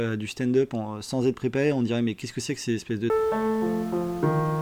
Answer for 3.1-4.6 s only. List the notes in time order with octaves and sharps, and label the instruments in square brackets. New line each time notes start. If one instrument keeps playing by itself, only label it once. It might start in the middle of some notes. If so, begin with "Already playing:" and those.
Already playing: [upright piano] A4
A3
F3
F3
D#3